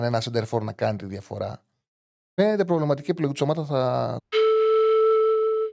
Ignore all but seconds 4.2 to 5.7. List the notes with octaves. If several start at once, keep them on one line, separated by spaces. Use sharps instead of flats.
A4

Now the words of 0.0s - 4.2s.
ένα σεντερφόρ να κάνει τη διαφορά. Φαίνεται προβληματική επιλογή του Σαμάτα θα